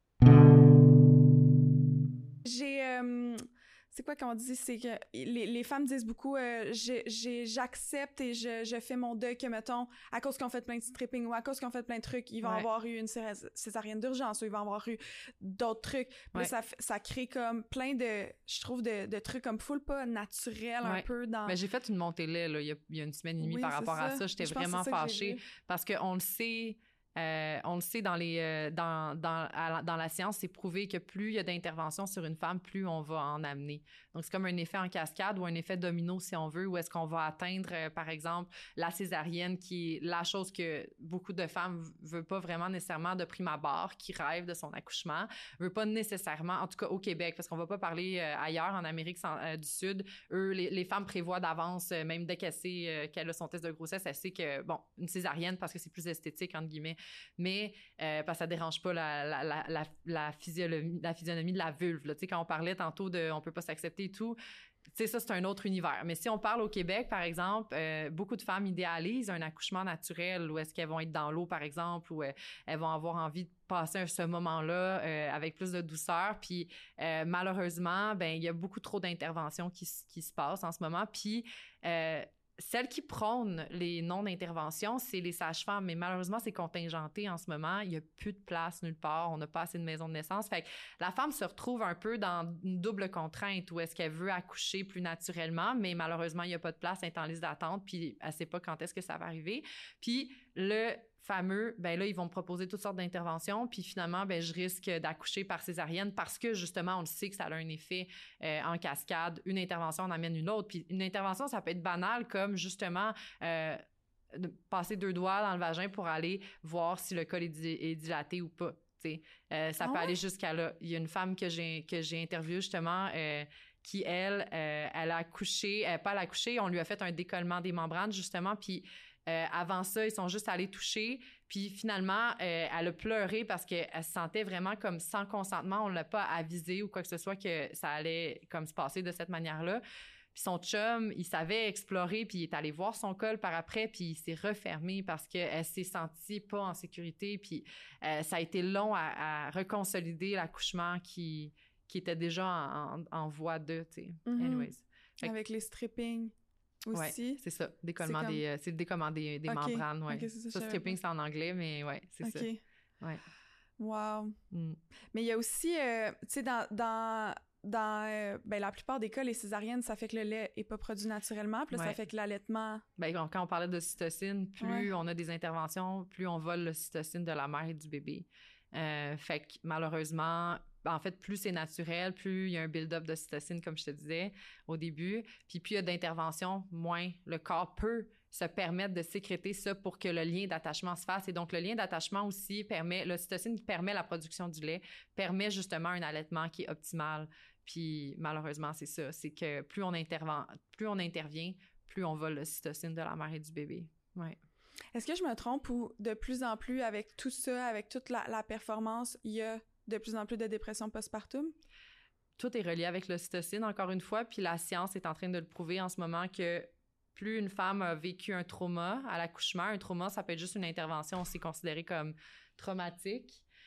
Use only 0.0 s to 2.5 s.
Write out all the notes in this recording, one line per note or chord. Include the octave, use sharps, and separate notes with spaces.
B2 D3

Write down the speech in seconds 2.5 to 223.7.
j'ai euh, c'est quoi qu'on dit? C'est que les, les, femmes disent beaucoup euh, j'accepte et je, je, fais mon deuil que mettons à cause qu'on fait plein de stripping ou à cause qu'on fait plein de trucs ils vont avoir eu une césarienne d'urgence ou ils vont avoir eu d'autres trucs. Ça ça crée comme plein de je trouve de, de trucs comme full pas naturel un peu dans mais j'ai fait une montée là, là il, y a, il y a une semaine et demie par rapport à ça. j'étais vraiment fâchée parce qu'on le sait euh, on le sait dans les euh, dans, dans, dans la science, c'est prouvé que plus il y a d'interventions sur une femme, plus on va en amener. Donc c'est comme un effet en cascade ou un effet domino si on veut, où est-ce qu'on va atteindre euh, par exemple la césarienne qui est la chose que beaucoup de femmes veulent pas vraiment nécessairement de prime abord, qui rêvent de son accouchement, veut pas nécessairement, en tout cas au Québec, parce qu'on va pas parler ailleurs en Amérique du Sud, eux les, les femmes prévoient d'avance, même dès qu'elle sait qu'elle a son test de grossesse, elle sait que bon une césarienne parce que c'est plus esthétique entre guillemets mais euh, parce que ça dérange pas la, la, la, physionomie, de la vulve. Là. Quand on parlait tantôt de on peut pas s'accepter et tout, ça, c'est un autre univers. Mais si on parle au Québec, par exemple, euh, beaucoup de femmes idéalisent un accouchement naturel où est-ce qu'elles vont être dans l'eau, par exemple, ou euh, elles vont avoir envie de passer ce moment-là euh, avec plus de douceur. Puis malheureusement, ben il y a beaucoup trop d'interventions qui, qui se passent en ce moment. Puis celles qui prônent les non-interventions, c'est les sages-femmes, mais malheureusement, c'est contingenté en ce moment. Il n'y a plus de place nulle part. On n'a pas assez de maisons de naissance. Fait que la femme se retrouve un peu dans une double contrainte où est-ce qu'elle veut accoucher plus naturellement, mais malheureusement, il n'y a pas de place, elle est en liste d'attente, puis elle ne sait pas quand est-ce que ça va arriver. Puis le fameux, ben là, ils vont me proposer toutes sortes d'interventions, puis finalement, ben je risque d'accoucher par césarienne parce que justement, on le sait que ça a un effet euh, en cascade. Une intervention en amène une autre. Puis une intervention, ça peut être banal comme justement euh, de passer deux doigts dans le vagin pour aller voir si le col est, dilaté ou pas. Euh, ça Ah peut aller jusqu'à là. Il y a une femme que j'ai que j'ai interviewée justement euh, qui elle, euh, elle a accouché, pas elle a accouché, on lui a fait un décollement des membranes justement, puis euh, avant ça, ils sont juste allés toucher. Puis finalement, euh, elle a pleuré parce qu'elle se sentait vraiment comme sans consentement. On l'a pas avisé ou quoi que ce soit que ça allait comme se passer de cette manière-là. Puis son chum, il savait explorer, puis il est allé voir son col par après, puis il s'est refermé parce qu'elle s'est sentie pas en sécurité. Puis euh, ça a été long à, à reconsolider l'accouchement qui, qui était déjà en, en- en voie de, tu sais. Mhm. Anyways. Fait que- Avec les stripping aussi. c'est ça, décollement C'est comme- des, euh, c'est le décollement des, membranes, ouais. ça, ça, stripping, c'est en anglais, mais ouais, c'est OK. ça. Ouais. Wow. Mm. Mais il y a aussi, euh, tu sais, dans, dans, dans euh, ben, la plupart des cas, les césariennes, ça fait que le lait est pas produit naturellement. Puis là, ça fait que l'allaitement... Ben, quand quand on parlait de cytocine, plus Ouais. on a des interventions, plus on vole le cytocine de la mère et du bébé. Euh, fait que malheureusement, en fait, plus c'est naturel, plus il y a un build-up de cytocine, comme je te disais au début. Puis plus il y a d'intervention, moins le corps peut se permettre de sécréter ça pour que le lien d'attachement se fasse. Et donc, le lien d'attachement aussi permet, le cytocine qui permet la production du lait, permet justement un allaitement qui est optimal. Puis malheureusement, c'est ça. C'est que plus on, intervient, plus on vole le cytocine de la mère et du bébé. Ouais. Est-ce que je me trompe ou de plus en plus, avec tout ça, avec toute la, la performance, il y a de plus en plus de dépression postpartum? Tout est relié avec l'ocytocine, encore une fois, puis la science est en train de le prouver en ce moment que plus une femme a vécu un trauma à l'accouchement, un trauma, ça peut être juste une intervention, c'est considéré comme traumatique,